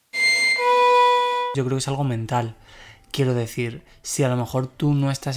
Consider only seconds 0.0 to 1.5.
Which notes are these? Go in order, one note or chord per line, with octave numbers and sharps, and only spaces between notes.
C7
B4